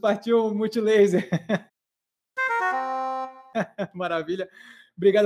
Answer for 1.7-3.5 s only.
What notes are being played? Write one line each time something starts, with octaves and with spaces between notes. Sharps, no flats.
C5
A#4
F#4
C4